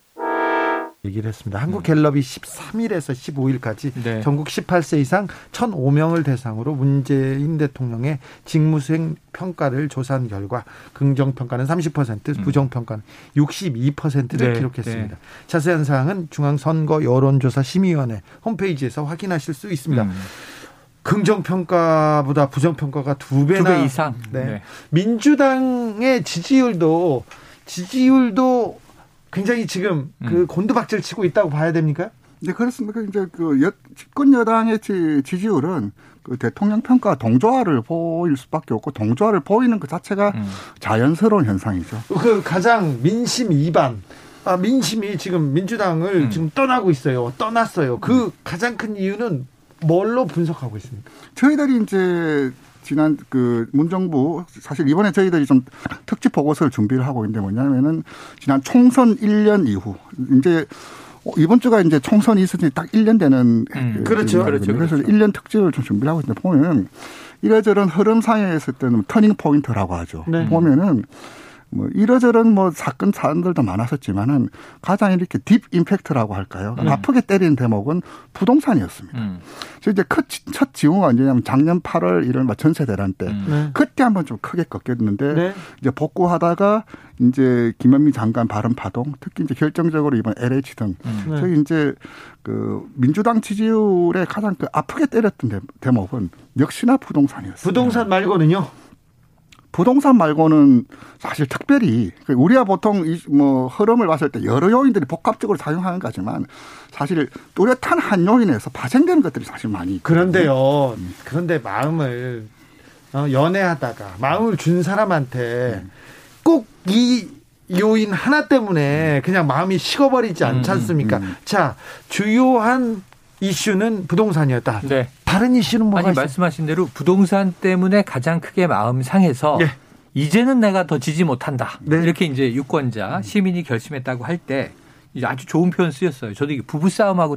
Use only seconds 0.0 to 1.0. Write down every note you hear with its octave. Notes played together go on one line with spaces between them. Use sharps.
B3 D#4 E4 G4 A4 A#4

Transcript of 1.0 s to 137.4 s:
얘기를 했습니다. 한국 갤럽이 13일에서 15일까지 네. 전국 18세 이상 1,005명을 대상으로 문재인 대통령의 직무수행 평가를 조사한 결과 긍정 평가는 30%, 음. 부정 평가는 62%를 네. 기록했습니다. 네. 자세한 사항은 중앙선거 여론조사 심의위원회 홈페이지에서 확인하실 수 있습니다. 음. 긍정평가보다 부정평가가 두 배나 두배 이상. 네. 네. 민주당의 지지율도 지지율도 굉장히 지금 그 음. 그 곤두박질 치고 있다고 봐야 됩니까? 네, 그렇습니다. 이제 그 여, 집권 여당의 지, 지지율은 그 대통령 평가 동조화를 보일 수밖에 없고 동조화를 보이는 그 자체가 음. 자연스러운 현상이죠. 그 가장 민심 이반 아, 민심이 지금 민주당을 음. 지금 떠나고 있어요. 떠났어요. 그 음. 가장 큰 이유는 뭘로 분석하고 있습니까? 저희들이 이제 지난 그 문정부 사실 이번에 저희들이 좀 특집 보고서를 준비를 하고 있는데 뭐냐면은 지난 총선 1년 이후 이제 이번 주가 이제 총선이 있었지 딱 1년 되는 음, 그렇죠. 그렇죠. 그래서 그렇죠. 1년 특집을 좀 준비를 하고 있는데 보면 이래저런 흐름상에 있을 때는 터닝 포인트라고 하죠. 네. 보면은 뭐 이러저런 뭐 사건 사안들도 많았었지만은 가장 이렇게 deep impact라고 할까요? 음. 아프게 때리는 대목은 부동산이었습니다. 음. 그래서 이제 첫, 첫 징후가 언제냐면 작년 8월 이런 전세 대란 때 음. 네. 그때 한번 좀 크게 꺾였는데 네. 이제 복구하다가 이제 김현미 장관 발언 파동 특히 이제 결정적으로 이번 LH 등 음. 네. 저희 이제 그 민주당 지지율에 가장 그 아프게 때렸던 대목은 역시나 부동산이었어요. 부동산 말고는요? 부동산 말고는 사실 특별히 그 우리가 보통 뭐 흐름을 봤을 때 여러 요인들이 복합적으로 작용하는 거지만 사실 뚜렷한 한 요인에서 파생되는 것들이 사실 많이 있거든요. 그런데요. 음. 그런데 마음을 어, 연애하다가 마음을 준 사람한테 음. 꼭이 요인 하나 때문에 그냥 마음이 식어버리지 않지 음, 않습니까? 자, 주요한 이슈는 부동산이었다. 네. 다른 이슈는 뭐가 아니 말씀하신 대로 부동산 때문에 가장 크게 마음 상해서 네. 이제는 내가 더 지지 못한다. 네. 이렇게 이제 유권자 시민이 결심했다고 할때 아주 좋은 표현 쓰였어요. 저도 이게 부부 싸움하고